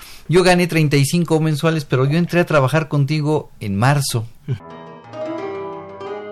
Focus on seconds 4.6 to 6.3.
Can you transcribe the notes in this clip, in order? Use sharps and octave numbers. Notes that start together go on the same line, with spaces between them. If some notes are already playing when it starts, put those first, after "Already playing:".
Already playing: E2
A#3
A#3
A#2
D#4
A#3 E4
G2 G3 G4
E3
G2
G2
G4
G#2 G#3 G#4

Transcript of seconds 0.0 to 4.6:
Yo gané 35 mensuales, pero yo entré a trabajar contigo en marzo.